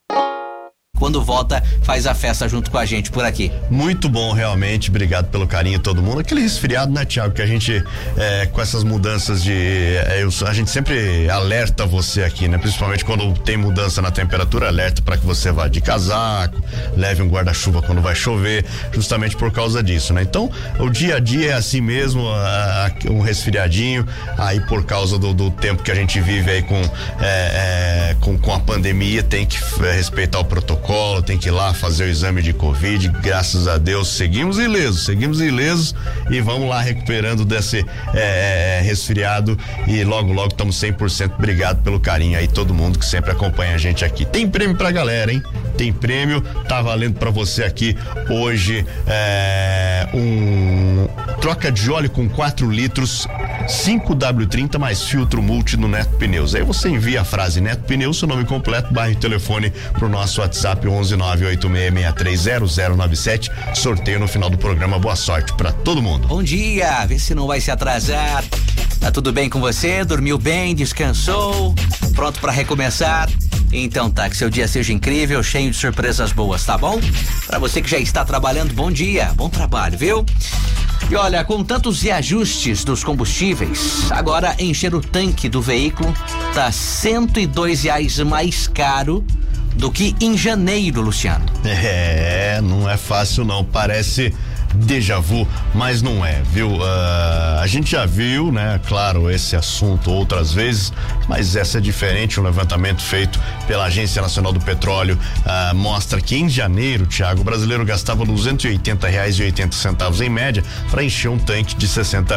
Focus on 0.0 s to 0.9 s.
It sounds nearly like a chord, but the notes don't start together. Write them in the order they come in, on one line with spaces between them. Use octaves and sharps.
G#4 A#4 C#4 F4